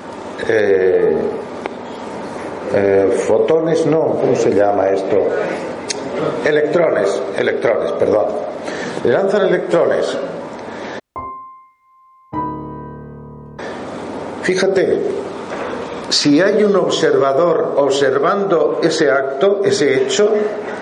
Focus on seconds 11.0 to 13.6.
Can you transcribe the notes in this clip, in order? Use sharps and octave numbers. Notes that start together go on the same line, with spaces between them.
C6
D1 D#4 B5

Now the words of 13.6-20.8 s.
Fíjate, si hay un observador observando ese acto, ese hecho,